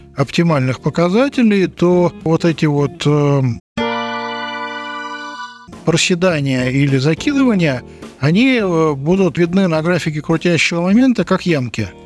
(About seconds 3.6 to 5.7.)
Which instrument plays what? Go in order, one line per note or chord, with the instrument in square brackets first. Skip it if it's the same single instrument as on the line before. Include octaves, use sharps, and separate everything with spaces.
[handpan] A#3 [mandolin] D4 A#4 [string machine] B5 D6 F#6